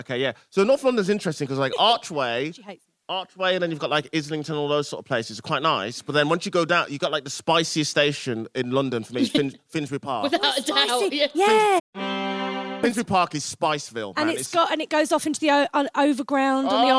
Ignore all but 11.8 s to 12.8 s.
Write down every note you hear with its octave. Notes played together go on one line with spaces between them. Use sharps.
G3 C4